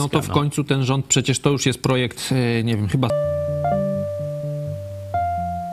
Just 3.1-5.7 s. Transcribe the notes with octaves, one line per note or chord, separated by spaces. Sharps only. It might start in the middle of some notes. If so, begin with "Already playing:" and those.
Already playing: D3 D5
F2
D3
F5
G3 D5
G2
D3
D3
G2
G2
F2 F5
F3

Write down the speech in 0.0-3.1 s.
No to w końcu ten rząd, przecież to już jest projekt, e, nie wiem, chyba